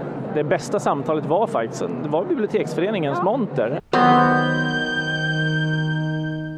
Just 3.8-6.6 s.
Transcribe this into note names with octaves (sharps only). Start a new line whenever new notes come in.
D#3 F#3 B3 C4 C5 G6